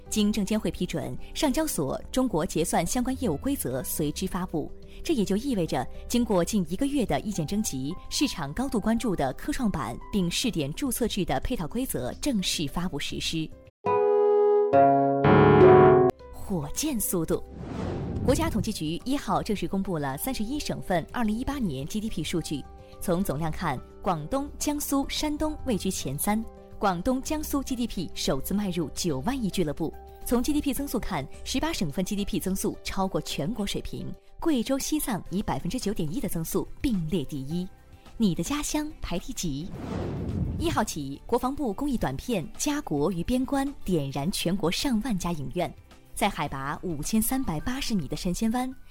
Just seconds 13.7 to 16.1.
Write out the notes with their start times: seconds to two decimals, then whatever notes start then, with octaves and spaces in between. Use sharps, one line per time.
13.86 B3 G#4
14.73 C#3 C#4
15.24 D2 G#2 F#3 G#4
15.61 C3 E4 F#4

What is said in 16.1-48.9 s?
火箭速度。国家统计局一号正式公布了三十一省份二零一八年 GDP 数据。从总量看，广东、江苏、山东位居前三。广东、江苏 GDP 首次迈入九万亿俱乐部。从 GDP 增速看，十八省份 GDP 增速超过全国水平。贵州、西藏以百分之九点一的增速并列第一。你的家乡排第几？一号起，国防部公益短片《家国与边关》点燃全国上万家影院。在海拔五千三百八十米的神仙湾，